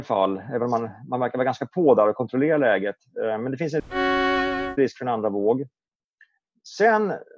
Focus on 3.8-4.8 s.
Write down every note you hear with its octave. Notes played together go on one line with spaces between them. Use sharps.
C#4 F#4